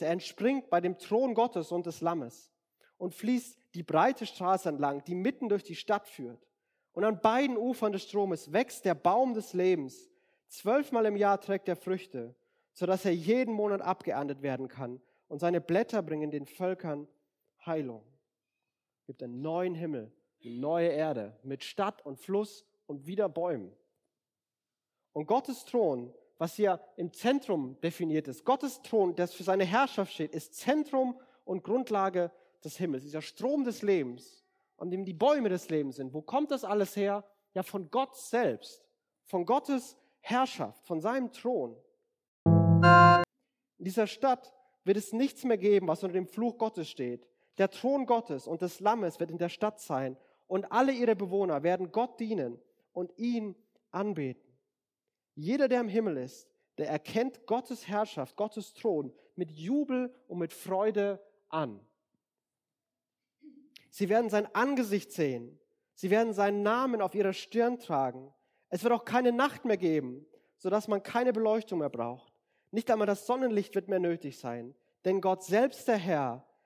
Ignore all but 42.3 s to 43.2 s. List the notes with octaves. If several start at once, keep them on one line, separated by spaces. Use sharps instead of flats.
G#2 E3
F4 C5 F6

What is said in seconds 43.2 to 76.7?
In dieser Stadt wird es nichts mehr geben, was unter dem Fluch Gottes steht. Der Thron Gottes und des Lammes wird in der Stadt sein und alle ihre Bewohner werden Gott dienen und ihn anbeten. Jeder, der im Himmel ist, der erkennt Gottes Herrschaft, Gottes Thron mit Jubel und mit Freude an. Sie werden sein Angesicht sehen. Sie werden seinen Namen auf ihrer Stirn tragen. Es wird auch keine Nacht mehr geben, sodass man keine Beleuchtung mehr braucht. Nicht einmal das Sonnenlicht wird mehr nötig sein, denn Gott selbst der Herr